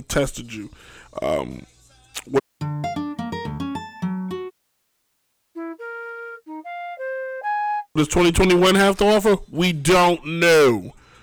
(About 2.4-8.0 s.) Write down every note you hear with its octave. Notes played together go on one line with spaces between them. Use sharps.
D3
F5
D4
A#3
A#4
D2
C#4
A5
F#3
F#4
E4
A#4
D#4
F5
C5
G#5